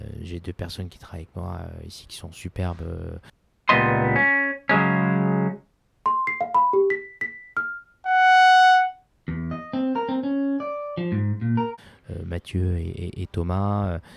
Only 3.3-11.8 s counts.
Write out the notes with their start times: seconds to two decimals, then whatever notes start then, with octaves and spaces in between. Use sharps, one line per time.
3.69 C#2 A#2 G3 B3 D#5 C6
4.16 C#4
4.69 C#3 F#3 G#3 C#4
6.06 C6
6.27 C7
6.41 F5
6.55 B5
6.73 G4
6.90 B6
7.21 B6
7.57 F6
8.07 F#5
9.28 E2
9.51 D#5
9.73 C4
9.96 A#4
10.09 C4
10.23 C#4
10.60 D5
10.97 F3
11.12 G#2
11.41 A#2
11.57 A#4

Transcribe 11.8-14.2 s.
Mathieu et, Thomas.